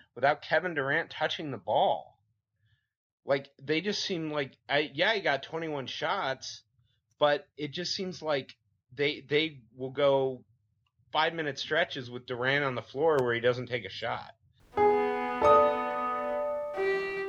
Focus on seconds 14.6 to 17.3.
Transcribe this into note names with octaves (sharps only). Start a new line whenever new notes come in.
B3 G#4
A4 D5 D#6
G4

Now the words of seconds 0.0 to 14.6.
without Kevin Durant touching the ball. Like, they just seem like, I, yeah, he got 21 shots, but it just seems like they, they will go five minute stretches with Durant on the floor where he doesn't take a shot.